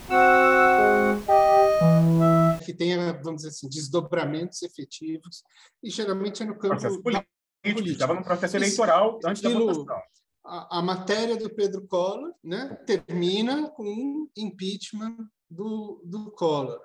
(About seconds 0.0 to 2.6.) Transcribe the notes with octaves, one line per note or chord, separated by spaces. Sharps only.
C4 F#4 F#5 E6
G#3
G4 D#5
E3
E5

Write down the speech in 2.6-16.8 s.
que tenha, vamos dizer assim, desdobramentos efetivos, e geralmente é no campo Processo da político, estava no processo Isso- eleitoral antes da aquilo- votação. a, a matéria do Pedro Collor né, termina com um impeachment do, do Collor.